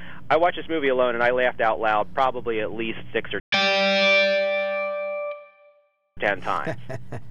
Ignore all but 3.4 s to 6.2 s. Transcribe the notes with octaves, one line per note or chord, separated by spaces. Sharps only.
D5 G5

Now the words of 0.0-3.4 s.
I watched this movie alone and I laughed out loud probably at least six or